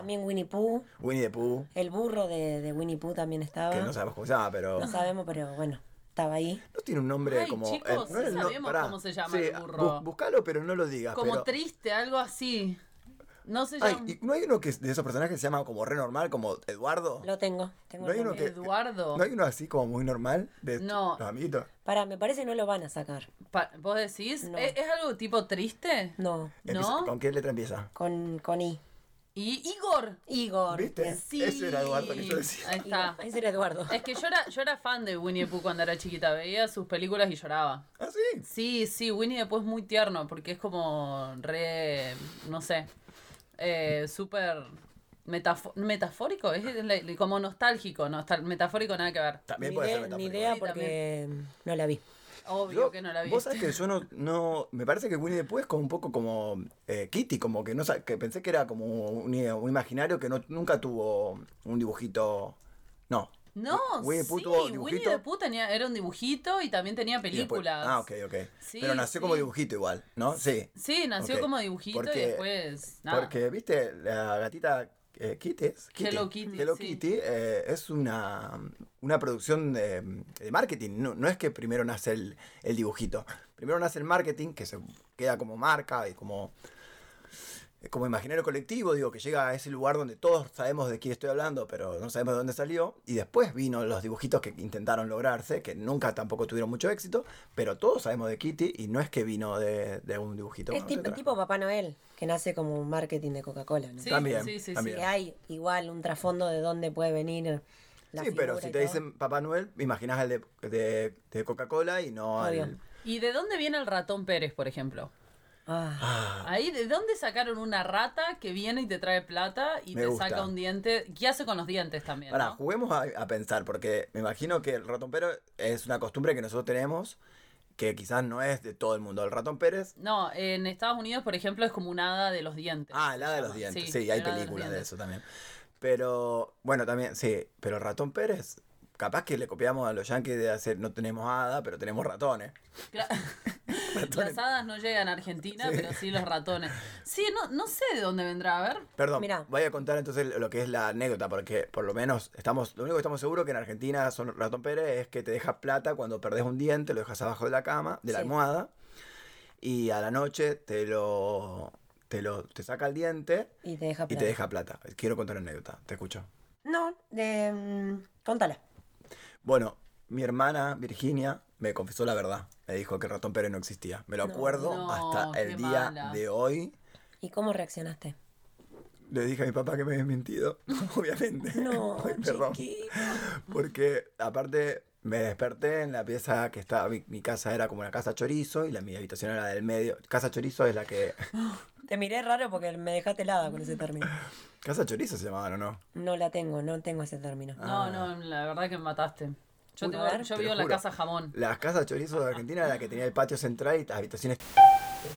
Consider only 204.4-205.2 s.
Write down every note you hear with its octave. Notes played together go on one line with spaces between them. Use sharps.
G5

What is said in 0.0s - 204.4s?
también Winnie Pooh. Winnie the Pooh, El burro de, de Winnie Pooh también estaba. que no sabemos cómo se llama, pero No sabemos, pero bueno, estaba ahí. no tiene un nombre Ay, como. chicos, no sabemos pará. cómo se llama Sí, el burro. bu- Buscalo, pero no lo digas. Como pero- triste, algo así. No se Ay, llama. ¿y ¿no hay uno que es de esos personajes que se llama como re normal, como Eduardo? Lo tengo. tengo ¿No hay el uno nombre. que- Eduardo. ¿No hay uno así como muy normal de No. los amiguitos? Pará, me parece que no lo van a sacar. Pa- ¿Vos decís? No. ¿Es, es algo tipo triste? No, ¿No? ¿Con qué letra empieza? con, con I. Y Igor. Igor. ¿Viste? Sí. Ese era Eduardo que yo decía. Ahí está. Ese era Eduardo. Es que yo era, yo era fan de Winnie the Pooh cuando era chiquita. Veía sus películas y lloraba. ¿Ah, sí? Sí, sí, Winnie the Pooh es muy tierno porque es como re, no sé, eh, súper metafo- metafórico, es como nostálgico, nostal- metafórico nada que ver. También Ni puede ser idea, ni metafórico. idea Sí, porque no la vi. Obvio Yo- que no la vi. Vos sabés que yo no, no. Me parece que Winnie the Pooh es como un poco como eh, Kitty, como que no que pensé que era como un, un imaginario que no, nunca tuvo un dibujito. No. No, Winnie sí, Winnie the Pooh tenía, era un dibujito y también tenía después- películas. ah, ok, ok. Sí, Pero nació como dibujito igual, ¿no? Sí. Sí, nació como dibujito Porque- y después nada. Porque, viste, la gatita eh, Kitty, es Hello Kitty, Hello sí. Kitty eh, es una, una producción de, de marketing. No, no es que primero nace el, el dibujito. Primero nace el marketing, que se queda como marca y como, como imaginario colectivo, digo, que llega a ese lugar donde todos sabemos de quién estoy hablando, pero no sabemos de dónde salió. Y después vino los dibujitos que intentaron lograrse, que nunca tampoco tuvieron mucho éxito, pero todos sabemos de Kitty y no es que vino de, de un dibujito. Es tipo, Papá Noel, que nace como un marketing de Coca-Cola, ¿no? Sí, También, sí, sí, también. Que hay igual un trasfondo de dónde puede venir la sí, pero si te todo. dicen Papá Noel, imaginas el de, de, de Coca-Cola y no al... ¿Y de dónde viene el ratón Pérez, por ejemplo? Ah, Ahí, ¿de dónde sacaron una rata que viene y te trae plata y Me te gusta. saca un diente? ¿Qué hace con los dientes también? Pará, no? juguemos a, a pensar, porque me imagino que el ratón Pérez es una costumbre que nosotros tenemos, que quizás no es de todo el mundo. El ratón Pérez... No, en Estados Unidos, por ejemplo, es como un hada de los dientes. Ah, el hada de los dientes. Sí, hay películas de dientes. eso también. Pero, bueno, también, sí, pero el ratón Pérez... Capaz que le copiamos a los yankees de hacer, no tenemos hada, pero tenemos ratones. Las hadas no llegan a Argentina, pero sí los ratones. Sí, no, no sé de dónde vendrá, a ver. Perdón, Mirá. voy a contar entonces lo que es la anécdota, porque por lo menos estamos, lo único que estamos seguros que en Argentina son ratón Pérez es que te deja plata cuando perdés un diente, lo dejas abajo de la cama, de la Sí. almohada, y a la noche te lo, te lo, te saca el diente y te deja y te plata. deja plata. Quiero contar una anécdota, te escucho. No, de, mm, contala. Bueno, mi hermana Virginia me confesó la verdad. Me dijo que el ratón Pérez no existía. Me lo acuerdo No, hasta el día mala. de hoy. ¿Y cómo reaccionaste? Le dije a mi papá que me había mentido, obviamente. No, Ay, perdón. Porque aparte me desperté en la pieza que estaba, mi, mi casa era como una casa chorizo y la mi habitación era del medio. Casa chorizo es la que... Te miré raro porque me dejaste helada con ese término. casa chorizo se llamaba, ¿o no? No la tengo, no tengo ese término. Ah. No, no, la verdad que me mataste. Yo, tengo- a ver. yo vivo en la casa jamón. Las casas chorizo de Argentina era la que tenía el patio central y las habitaciones